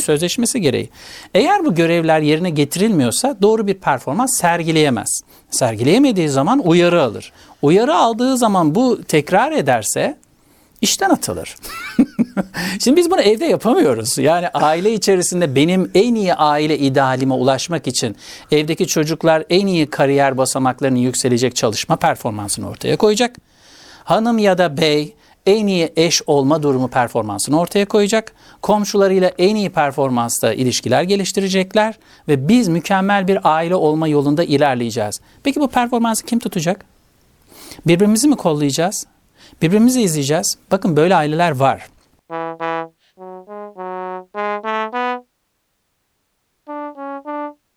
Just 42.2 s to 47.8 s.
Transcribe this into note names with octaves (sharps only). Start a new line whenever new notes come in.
E3
E3
F#3
G#3
F#3
G#3
A3
B3
D4
C#4
D4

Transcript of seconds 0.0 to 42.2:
sözleşmesi gereği. Eğer bu görevler yerine getirilmiyorsa doğru bir performans sergileyemez. Sergileyemediği zaman uyarı alır. Uyarı aldığı zaman bu tekrar ederse işten atılır. Şimdi biz bunu evde yapamıyoruz. Yani aile içerisinde benim en iyi aile idealime ulaşmak için evdeki çocuklar en iyi kariyer basamaklarını yükselecek çalışma performansını ortaya koyacak. Hanım ya da bey en iyi eş olma durumu performansını ortaya koyacak. Komşularıyla en iyi performansta ilişkiler geliştirecekler ve biz mükemmel bir aile olma yolunda ilerleyeceğiz. Peki bu performansı kim tutacak? Birbirimizi mi kollayacağız? Birbirimizi izleyeceğiz. Bakın böyle aileler var.